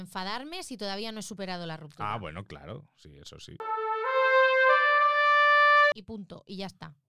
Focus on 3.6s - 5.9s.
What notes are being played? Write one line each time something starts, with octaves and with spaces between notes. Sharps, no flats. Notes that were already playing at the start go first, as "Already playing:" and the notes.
Already playing: A4
C5
D5
D5